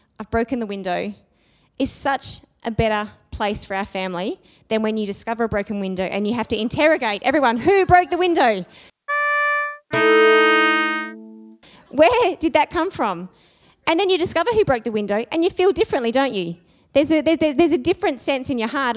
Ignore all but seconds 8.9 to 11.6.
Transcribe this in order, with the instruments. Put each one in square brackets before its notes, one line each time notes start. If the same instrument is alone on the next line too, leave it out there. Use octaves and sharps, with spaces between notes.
[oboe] D5
[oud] A3 E4 [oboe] D#4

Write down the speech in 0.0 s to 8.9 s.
I've broken the window, is such a better place for our family than when you discover a broken window and you have to interrogate everyone who broke the window?